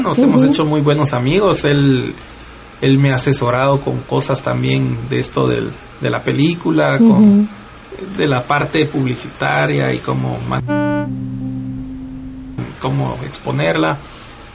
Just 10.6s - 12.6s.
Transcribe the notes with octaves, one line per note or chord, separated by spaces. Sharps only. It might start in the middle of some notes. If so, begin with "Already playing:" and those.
Already playing: B2
G3 D4
C4
C4
G1
G1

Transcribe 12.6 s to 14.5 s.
cómo exponerla.